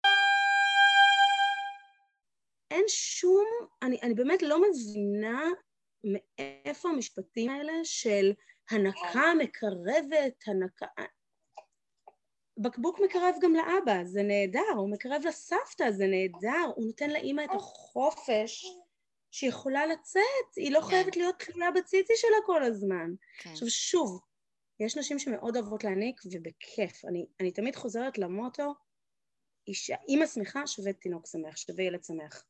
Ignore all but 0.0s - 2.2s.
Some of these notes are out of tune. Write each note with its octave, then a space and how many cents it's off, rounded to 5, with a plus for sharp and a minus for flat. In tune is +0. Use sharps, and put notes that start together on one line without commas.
G5 +30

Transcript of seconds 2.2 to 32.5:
אין שום... אני, אני באמת לא מבינה מאיפה המשפטים האלה של הנקה מקרבת, הנקה... בקבוק מקרב גם לאבא, זה נהדר, הוא מקרב לסבתא, זה נהדר, הוא נותן לאימא את החופש שיכולה לצאת, היא לא כן. חייבת להיות תלויה בציצי שלה כל הזמן. כן. עכשיו שוב, יש נשים שמאוד אוהבות להעניק ובכיף. אני, אני תמיד חוזרת למוטו, אישה, אימא שמחה שווה תינוק שמח, שווה ילד שמח.